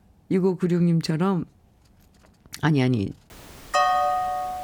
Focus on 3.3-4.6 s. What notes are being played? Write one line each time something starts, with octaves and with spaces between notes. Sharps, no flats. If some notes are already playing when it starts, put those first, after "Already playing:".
D5 F#5 C#6 D#6 A#6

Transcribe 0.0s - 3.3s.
6596님처럼, 아니, 아니,